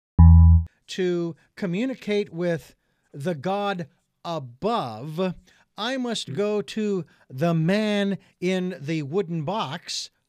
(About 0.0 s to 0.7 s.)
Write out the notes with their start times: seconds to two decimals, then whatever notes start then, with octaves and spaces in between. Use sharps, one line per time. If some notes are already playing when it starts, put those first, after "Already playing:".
0.19 E2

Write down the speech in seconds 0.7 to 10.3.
to communicate with the God above, I must go to the man in the wooden box